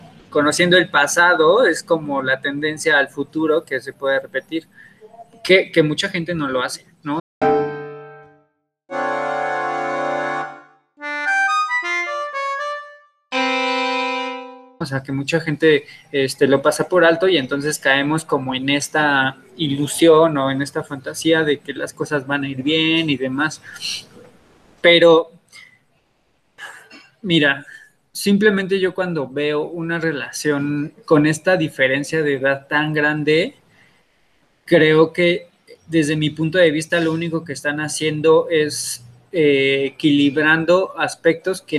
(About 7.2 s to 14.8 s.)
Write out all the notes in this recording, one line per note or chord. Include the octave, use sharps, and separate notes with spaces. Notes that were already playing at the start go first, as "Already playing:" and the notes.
D3 A4 D#5 G5
D3 C4 D4 F4 C#5 F#5
D4
G5
D#6
B5
F4
D5
C#5
D5
C4 B4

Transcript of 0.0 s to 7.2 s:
conociendo el pasado es como la tendencia al futuro que se puede repetir, que, mucha gente no lo hace, ¿no?